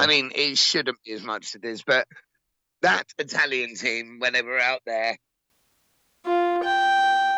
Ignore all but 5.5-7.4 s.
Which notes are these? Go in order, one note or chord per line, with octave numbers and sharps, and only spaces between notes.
F4
G5